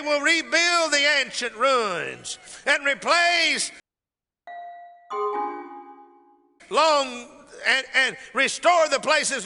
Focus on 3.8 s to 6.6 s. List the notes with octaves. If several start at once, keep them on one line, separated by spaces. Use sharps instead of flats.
F5
G#4 G5 C6 D#6
C#4 D4 F4 G4 G#5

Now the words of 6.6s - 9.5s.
long and, and, restore the places